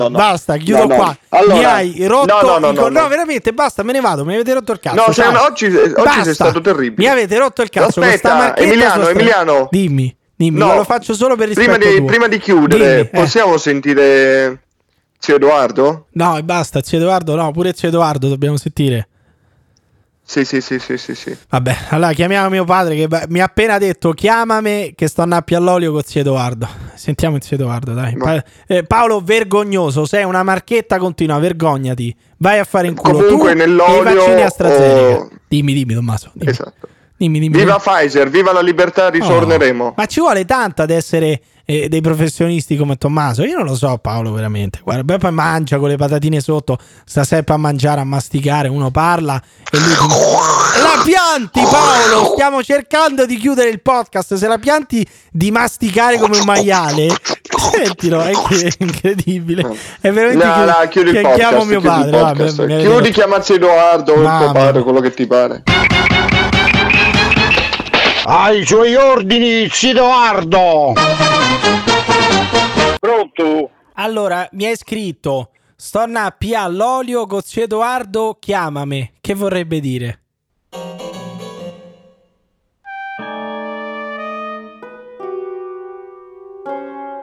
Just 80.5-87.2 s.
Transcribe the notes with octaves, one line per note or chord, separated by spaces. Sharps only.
F3 F#3 D#4 F#4 G4 A#4
E3 F#3 A3 C4 D4 E4
A#1 F#3 G3 C#5 F#5 B5
G3 A3 A4 B4 C#5
G2 F3
G5
A3 D#4 D5 G#5
D#5
B4
F#4 G4
C#4 C5